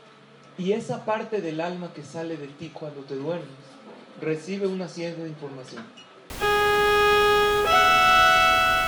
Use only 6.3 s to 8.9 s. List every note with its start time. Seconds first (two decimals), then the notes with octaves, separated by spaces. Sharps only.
6.40 G#4
7.66 E5 F#5